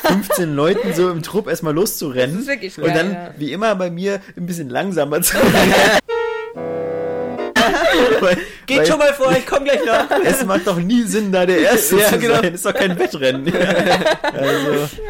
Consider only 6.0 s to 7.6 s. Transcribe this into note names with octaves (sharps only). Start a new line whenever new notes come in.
A4 A#4
G2 C#3 E3 B3
B3 D4 D#4 F4 G#4 A#4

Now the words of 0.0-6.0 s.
15 Leuten so im Trupp erstmal loszurennen. Das ist wirklich geil, Und dann, ja. wie immer bei mir, ein bisschen langsamer zu